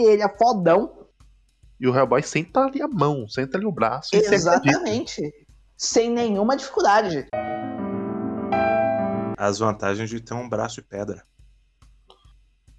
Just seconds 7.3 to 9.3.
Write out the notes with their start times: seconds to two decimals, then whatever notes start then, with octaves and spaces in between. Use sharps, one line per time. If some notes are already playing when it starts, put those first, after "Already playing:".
7.33 A2 D#5 F#5
7.47 A2
7.63 C4
7.78 G3
7.93 A2
8.08 A2
8.23 C4
8.37 G3
8.52 A2 E5 G5
8.68 A2
8.83 C4
8.98 G3
9.13 A2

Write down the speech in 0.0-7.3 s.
Ele é fodão. E o Hellboy senta ali a mão, senta ali o braço. e. Exatamente. Sem nenhuma dificuldade.